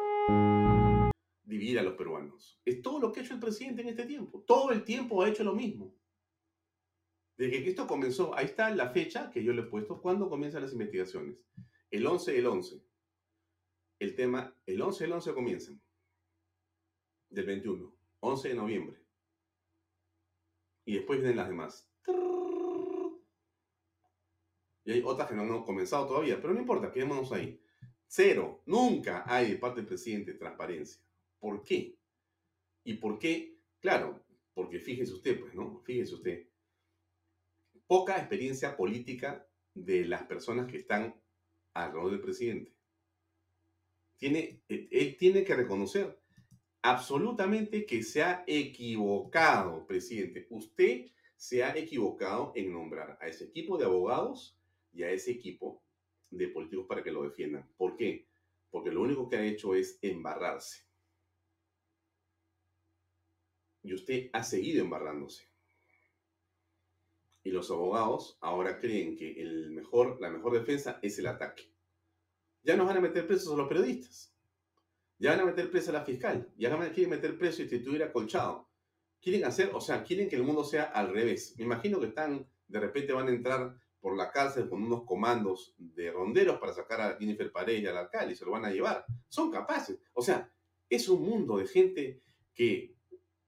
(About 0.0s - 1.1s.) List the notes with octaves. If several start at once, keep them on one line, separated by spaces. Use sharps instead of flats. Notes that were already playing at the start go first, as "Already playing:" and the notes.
Already playing: G#4
G#2
A#1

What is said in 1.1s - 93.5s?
dividir a los peruanos. Es todo lo que ha hecho el presidente en este tiempo. Todo el tiempo ha hecho lo mismo. Desde que esto comenzó, ahí está la fecha que yo le he puesto, ¿cuándo comienzan las investigaciones? El 11 del 11. El tema, el 11 del 11 comienzan. Del 21. 11 de noviembre. Y después vienen las demás. Y hay otras que no han comenzado todavía, pero no importa, quedémonos ahí. Cero. Nunca hay de parte del presidente transparencia. ¿Por qué? ¿Y por qué? Claro, porque fíjese usted, pues, ¿no? Fíjese usted. Poca experiencia política de las personas que están alrededor del presidente. Tiene, él tiene que reconocer absolutamente que se ha equivocado, presidente. Usted se ha equivocado en nombrar a ese equipo de abogados y a ese equipo de políticos para que lo defiendan. ¿Por qué? Porque lo único que ha hecho es embarrarse y usted ha seguido embarrándose. Y los abogados ahora creen que el mejor, la mejor defensa es el ataque. Ya nos van a meter presos a los periodistas. Ya van a meter preso a la fiscal. Ya quieren meter preso y instituir acolchado. Quieren hacer, o sea, quieren que el mundo sea al revés. Me imagino que están, de repente van a entrar por la cárcel con unos comandos de ronderos para sacar a Jennifer Paredes y al alcalde y se lo van a llevar. Son capaces. O sea, es un mundo de gente que